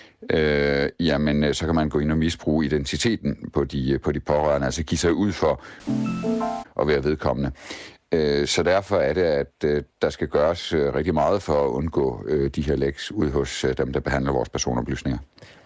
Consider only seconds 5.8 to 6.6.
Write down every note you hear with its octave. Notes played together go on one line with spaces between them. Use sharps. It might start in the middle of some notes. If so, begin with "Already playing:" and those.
C3 A3 C4 D4
F3 E6 E7
A#3 C4 A4 E5
E5 F5 G5 A5 C6 E6